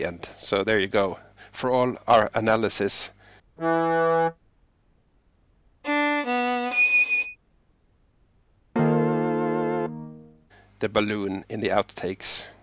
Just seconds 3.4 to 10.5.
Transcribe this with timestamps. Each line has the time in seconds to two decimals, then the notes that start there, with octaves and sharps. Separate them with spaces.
3.59 E3
5.85 D4
6.25 B3
6.73 D#7
8.76 D#3 A#3 F4 A4 C5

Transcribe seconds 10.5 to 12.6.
the balloon in the outtakes